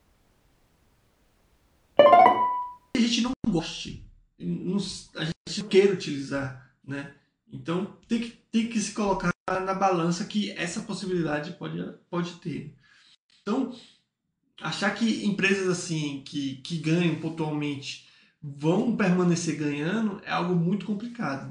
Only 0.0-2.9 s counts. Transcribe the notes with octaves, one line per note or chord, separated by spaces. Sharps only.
D5
C6
F5
F#5
B5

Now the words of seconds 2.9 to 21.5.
a gente não goste. Não, a gente não queira utilizar. Né? Então, tem que, tem que se colocar na balança que essa possibilidade pode, pode ter. Então, achar que empresas assim, que, que ganham pontualmente, vão permanecer ganhando é algo muito complicado.